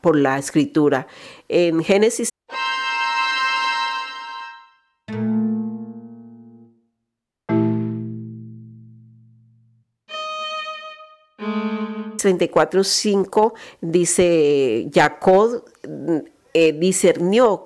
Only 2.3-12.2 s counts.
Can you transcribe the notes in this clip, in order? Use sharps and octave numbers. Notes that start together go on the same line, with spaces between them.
A#5 C6 E6 G6
A#2 A3
A#2 E3 A3 E4 G4
D#5
G#3 A3